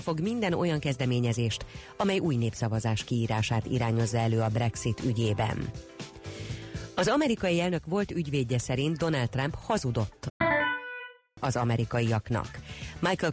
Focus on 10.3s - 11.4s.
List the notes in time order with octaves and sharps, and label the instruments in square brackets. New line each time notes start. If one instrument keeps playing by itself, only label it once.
[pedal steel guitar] E4
D4
B4